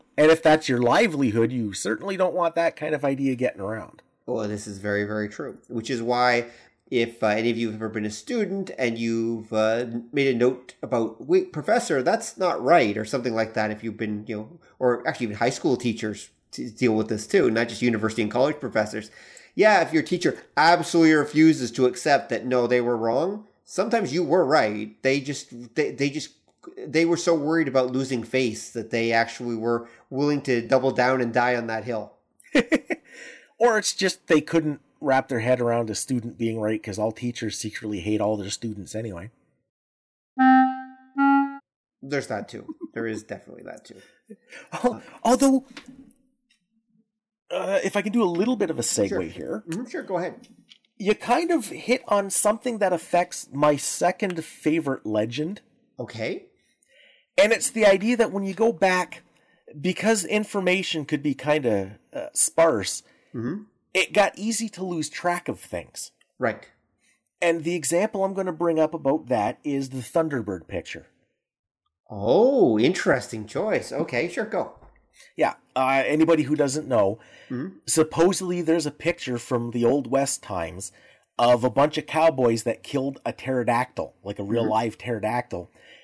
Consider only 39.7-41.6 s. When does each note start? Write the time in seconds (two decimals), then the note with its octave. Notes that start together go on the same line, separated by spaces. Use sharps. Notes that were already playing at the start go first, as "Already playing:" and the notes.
40.39 C4
41.17 C#4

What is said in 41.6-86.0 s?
There's that too. There is definitely that too. Al- Although, uh, if I can do a little bit of a segue Sure. here, Mhm, sure, go ahead. you kind of hit on something that affects my second favorite legend. Okay. And it's the idea that when you go back, because information could be kind of uh, sparse, hmm it got easy to lose track of things. Right. And the example I'm going to bring up about that is the Thunderbird picture. Oh, interesting choice. Okay, sure, go. Yeah, uh, anybody who doesn't know, Mhm. supposedly there's a picture from the Old West times of a bunch of cowboys that killed a pterodactyl, like a real Mhm. live pterodactyl.